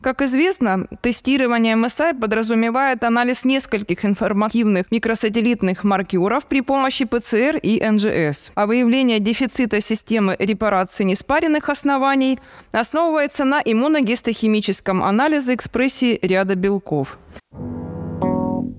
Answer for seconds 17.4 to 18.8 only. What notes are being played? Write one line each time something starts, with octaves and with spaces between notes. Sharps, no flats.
G1 E2
E1 F#3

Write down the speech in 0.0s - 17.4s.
Как известно, тестирование МСИ подразумевает анализ нескольких информативных микросателлитных маркеров при помощи ПЦР и НЖС. А выявление дефицита системы репарации неспаренных оснований основывается на иммуногистохимическом генетическом анализе экспрессии ряда белков.